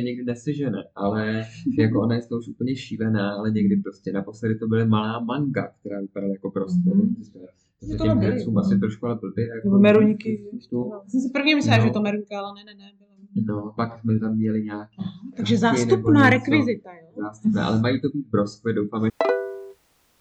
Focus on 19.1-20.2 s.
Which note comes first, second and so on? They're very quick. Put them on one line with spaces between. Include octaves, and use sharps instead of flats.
E5 G4 B4